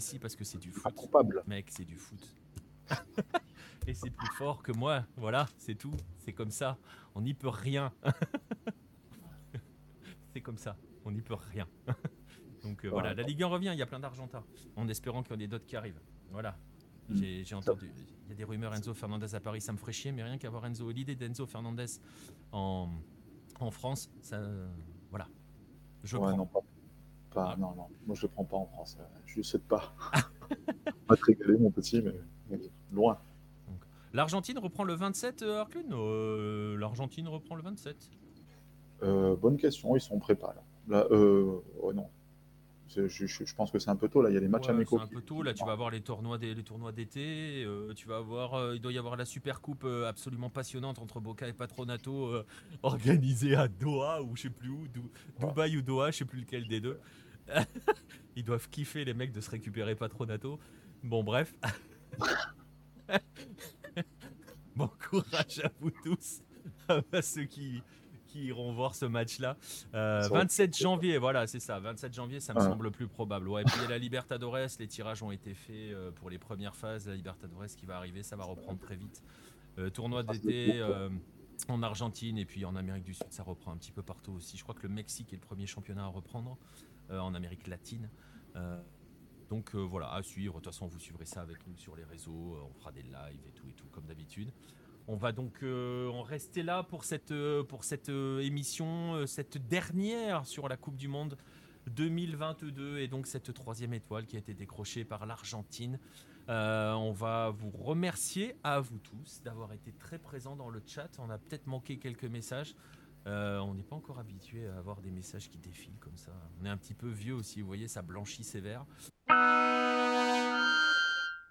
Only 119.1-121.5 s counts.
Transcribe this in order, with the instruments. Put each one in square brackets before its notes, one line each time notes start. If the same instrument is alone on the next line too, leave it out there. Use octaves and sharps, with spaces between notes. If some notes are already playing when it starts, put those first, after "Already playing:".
[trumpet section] B3 [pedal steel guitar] D#4 E6 F#6
[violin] F6 G6